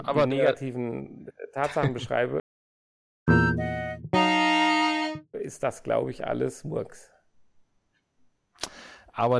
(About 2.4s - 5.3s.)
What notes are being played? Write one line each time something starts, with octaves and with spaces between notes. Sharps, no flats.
E2 A#2 A#5 E6 G6
D#5 F#5
F#3 D#4 F5 A5 A#5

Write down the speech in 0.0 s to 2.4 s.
die aber negativen Tatsachen beschreibe,